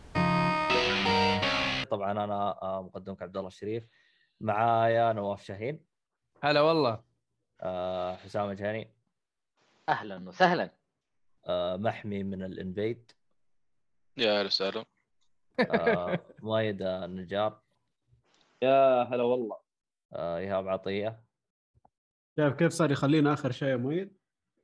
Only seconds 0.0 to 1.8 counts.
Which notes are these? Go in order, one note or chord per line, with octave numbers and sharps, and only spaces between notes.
C#3 F3 D#4
F3 F#4 B4 E5
G2
A#4 D#5 E5 F#5
C2 C#4